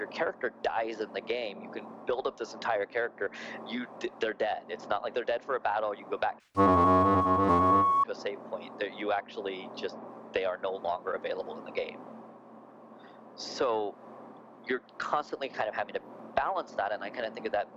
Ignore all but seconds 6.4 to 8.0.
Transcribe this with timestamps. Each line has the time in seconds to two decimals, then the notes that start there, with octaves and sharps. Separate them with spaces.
6.57 G2 C#6
6.65 F#2
6.75 F2
6.83 F#2
7.02 G2
7.13 F#2
7.24 F#2
7.36 G2
7.46 F2 C#6
7.58 F#2
7.69 G2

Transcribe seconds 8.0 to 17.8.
to a save point. That you actually just they are no longer available in the game. So you're constantly kind of having to balance that, and I kind of think of that